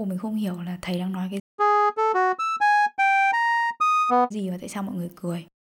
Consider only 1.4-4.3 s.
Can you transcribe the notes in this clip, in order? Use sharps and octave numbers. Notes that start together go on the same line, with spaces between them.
G#4
A4
F#4
E6
G#5
G5
A#5
D#6
B3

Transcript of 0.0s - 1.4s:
mình không hiểu là thầy đang nói cái